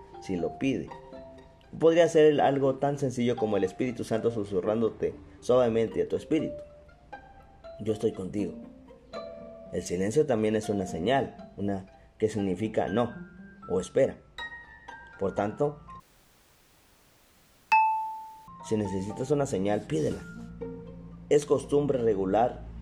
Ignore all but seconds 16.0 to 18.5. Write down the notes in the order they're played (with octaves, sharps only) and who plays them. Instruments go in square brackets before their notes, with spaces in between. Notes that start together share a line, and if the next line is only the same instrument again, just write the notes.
[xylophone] A5